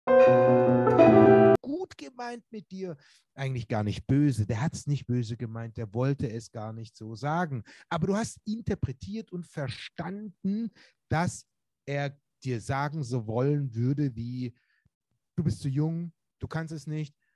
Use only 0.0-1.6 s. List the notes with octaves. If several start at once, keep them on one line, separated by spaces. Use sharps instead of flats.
B3 C5
B2
B2
B2
B3 A4
E4
A2
G4
A2 G4